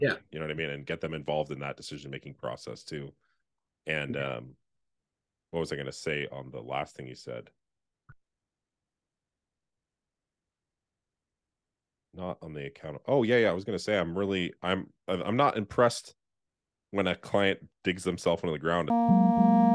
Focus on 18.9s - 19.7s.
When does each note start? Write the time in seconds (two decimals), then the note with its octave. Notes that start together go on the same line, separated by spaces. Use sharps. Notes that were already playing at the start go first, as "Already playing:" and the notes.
Already playing: A#3
19.08 F#3 G#3
19.37 F#3 G#3